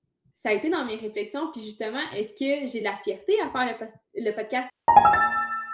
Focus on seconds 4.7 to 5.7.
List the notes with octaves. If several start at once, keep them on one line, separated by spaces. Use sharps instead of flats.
A#5
G#5
E6
A6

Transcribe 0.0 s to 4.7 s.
ça a été dans mes réflexions. Puis justement, est-ce que j'ai de la fierté à faire le, podcast?